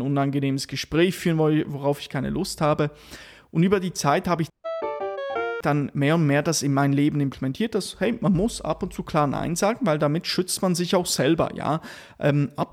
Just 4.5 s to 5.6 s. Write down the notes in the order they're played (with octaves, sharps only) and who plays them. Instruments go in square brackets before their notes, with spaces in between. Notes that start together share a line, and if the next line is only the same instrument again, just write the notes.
[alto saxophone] E5
[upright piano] A4 A5 [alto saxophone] D5
[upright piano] G4 G5 [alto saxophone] D5
[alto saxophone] C#5
[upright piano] G5
[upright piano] F4 F5 [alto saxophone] A#4